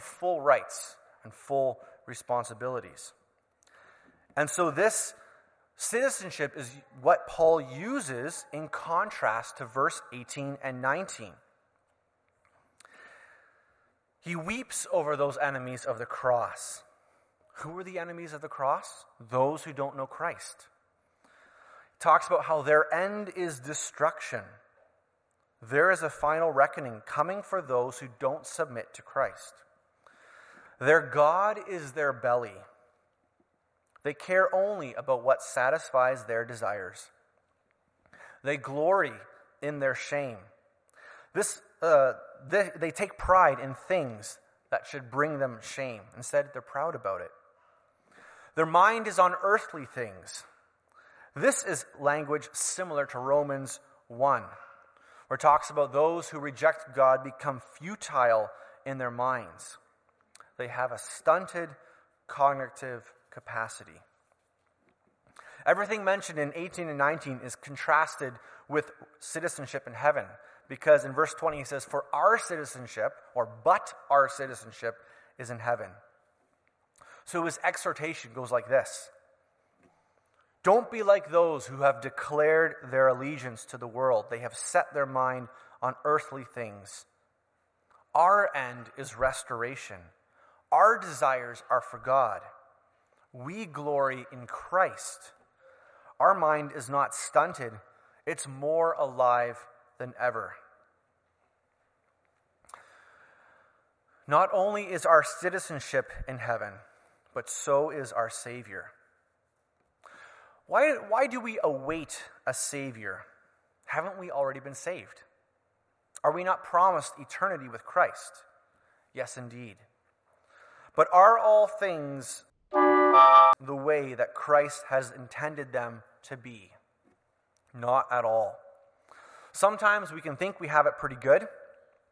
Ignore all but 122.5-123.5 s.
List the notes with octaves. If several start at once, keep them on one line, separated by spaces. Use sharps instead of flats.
D4 F#4 D5 G#5 B5 D6
C5 E5 G#5 A#5 D6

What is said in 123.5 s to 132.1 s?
the way that Christ has intended them to be? Not at all. Sometimes we can think we have it pretty good,